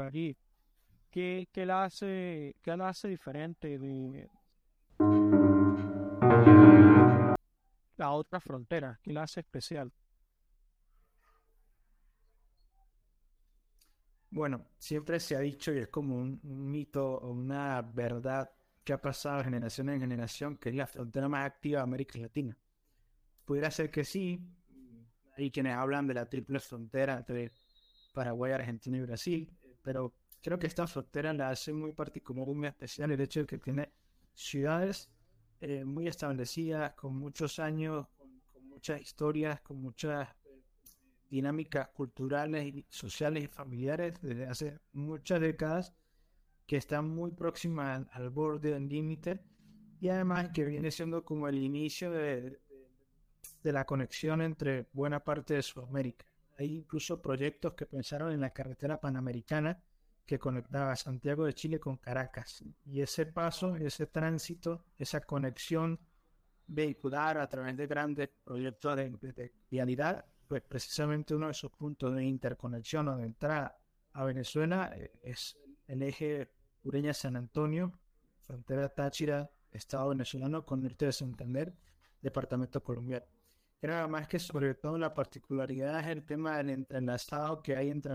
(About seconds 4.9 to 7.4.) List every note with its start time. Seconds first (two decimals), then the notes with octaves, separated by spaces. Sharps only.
5.00 G#2
5.32 G2
5.43 G2
6.22 B2
6.30 A#2
6.46 G#2
6.63 G2
6.96 B2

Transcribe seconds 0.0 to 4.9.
aquí. ¿Qué, qué, la hace, ¿Qué la hace diferente de